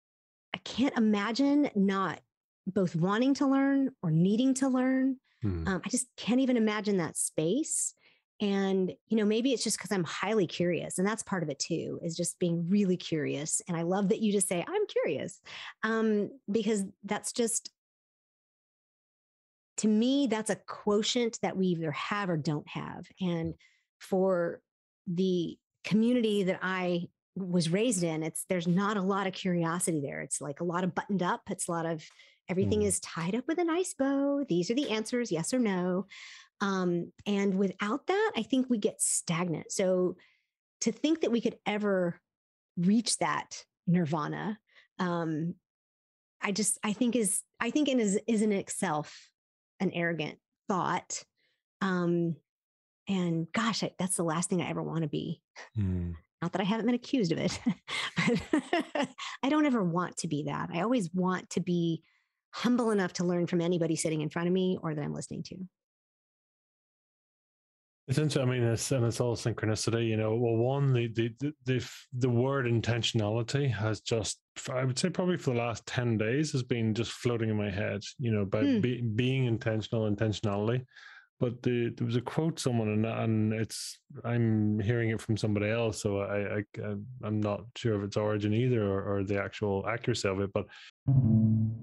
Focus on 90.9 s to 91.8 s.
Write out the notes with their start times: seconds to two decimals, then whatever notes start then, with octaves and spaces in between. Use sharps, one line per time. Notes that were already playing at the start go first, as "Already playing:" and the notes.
91.08 C#3
91.16 B2
91.24 A2